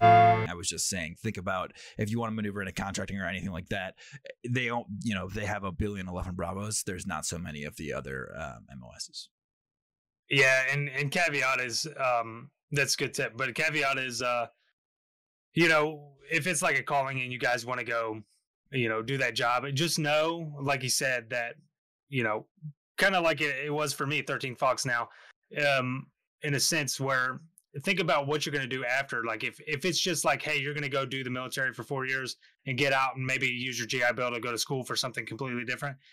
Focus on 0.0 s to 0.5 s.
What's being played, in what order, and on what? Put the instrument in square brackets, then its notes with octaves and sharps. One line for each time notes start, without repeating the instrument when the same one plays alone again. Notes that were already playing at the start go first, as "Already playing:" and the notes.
Already playing: [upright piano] A2 F3 A3 [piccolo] F5